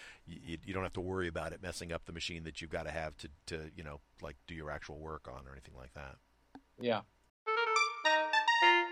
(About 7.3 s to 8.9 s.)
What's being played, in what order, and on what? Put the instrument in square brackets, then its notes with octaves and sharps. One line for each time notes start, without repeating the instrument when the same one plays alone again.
[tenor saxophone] A4
A#4
A4
[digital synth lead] D6
[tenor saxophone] D#4 [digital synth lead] A#5
[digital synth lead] A5
A#5
[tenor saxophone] F4